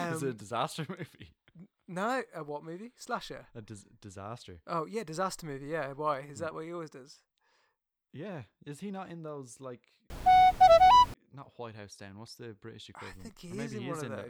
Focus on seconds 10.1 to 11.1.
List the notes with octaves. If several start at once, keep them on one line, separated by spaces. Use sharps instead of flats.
F#5
F#5
E5
F#5
B5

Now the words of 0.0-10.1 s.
Is it a Um, disaster movie? No, a what movie? Slasher. A dis- disaster. Oh yeah, disaster movie. Yeah, why? Is that what he always does? Yeah. Is he not in those like